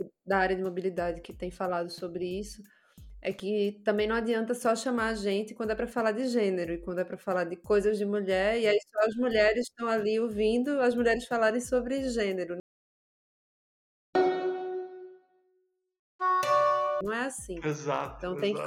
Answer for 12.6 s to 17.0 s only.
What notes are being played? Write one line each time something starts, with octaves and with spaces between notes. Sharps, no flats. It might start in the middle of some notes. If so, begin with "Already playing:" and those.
F#4
F#4
F#4 D5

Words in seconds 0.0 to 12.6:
da área de mobilidade que têm falado sobre isso, é que também não adianta só chamar a gente quando é para falar de gênero e quando é para falar de coisas de mulher, e aí só as mulheres estão ali ouvindo as mulheres falarem sobre gênero.